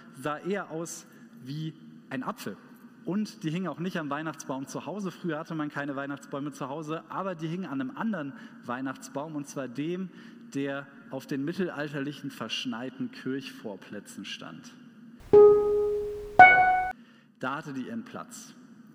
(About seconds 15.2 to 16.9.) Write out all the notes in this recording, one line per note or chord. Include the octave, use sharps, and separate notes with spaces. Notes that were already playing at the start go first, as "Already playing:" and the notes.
G#4
F#5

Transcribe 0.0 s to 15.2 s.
sah eher aus wie ein Apfel. Und die hing auch nicht am Weihnachtsbaum zu Hause. Früher hatte man keine Weihnachtsbäume zu Hause, aber die hing an einem anderen Weihnachtsbaum, und zwar dem, der auf den mittelalterlichen verschneiten Kirchvorplätzen stand.